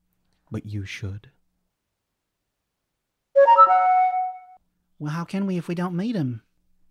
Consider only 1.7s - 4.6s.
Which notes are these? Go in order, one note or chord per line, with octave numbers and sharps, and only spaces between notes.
C#5
A#5
E6
F#5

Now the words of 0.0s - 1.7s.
but you should.